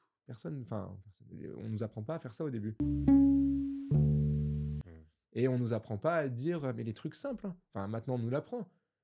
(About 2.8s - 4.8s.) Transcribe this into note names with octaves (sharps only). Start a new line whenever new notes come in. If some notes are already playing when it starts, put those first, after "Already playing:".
Already playing: C#2 C#3 D4
C#4
D2 D3